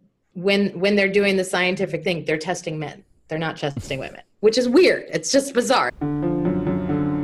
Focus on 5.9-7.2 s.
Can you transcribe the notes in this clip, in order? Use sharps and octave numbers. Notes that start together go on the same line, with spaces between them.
D3
F3
F#2
F#2
D3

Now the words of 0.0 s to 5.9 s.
when when they're doing the scientific thing, they're testing men. They're not testing women which is weird. It's just bizarre.